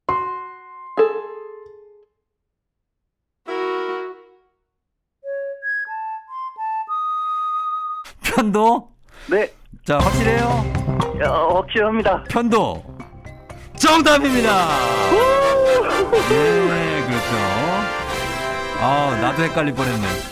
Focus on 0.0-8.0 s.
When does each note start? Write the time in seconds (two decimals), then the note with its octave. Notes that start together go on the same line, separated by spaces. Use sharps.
0.09 F#4 C6
0.97 G#4 A4
3.49 E4 F#4 A#4
5.24 C#5
5.63 G#6
5.88 A5
6.29 C6
6.57 A5
6.88 D#6